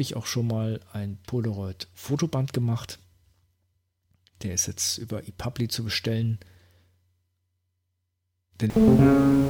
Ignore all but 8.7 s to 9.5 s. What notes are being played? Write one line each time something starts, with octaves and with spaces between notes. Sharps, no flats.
A3
C3
C#3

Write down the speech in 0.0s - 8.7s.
ich auch schon mal ein Polaroid-Fotoband gemacht. Der ist jetzt über ePubli zu bestellen. Den